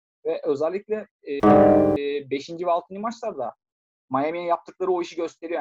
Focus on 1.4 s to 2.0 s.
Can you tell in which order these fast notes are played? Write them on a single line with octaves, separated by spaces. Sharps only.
G#2 D3 G3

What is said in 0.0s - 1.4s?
Ve özellikle